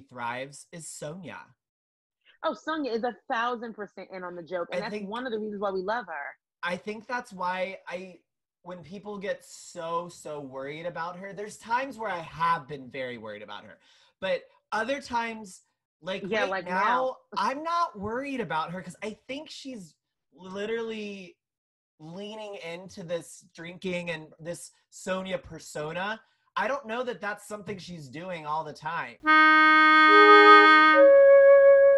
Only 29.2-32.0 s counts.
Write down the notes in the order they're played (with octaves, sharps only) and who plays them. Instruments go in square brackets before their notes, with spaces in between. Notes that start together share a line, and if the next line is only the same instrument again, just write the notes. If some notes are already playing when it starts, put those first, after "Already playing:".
[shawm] D#4
[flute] G#4
C#5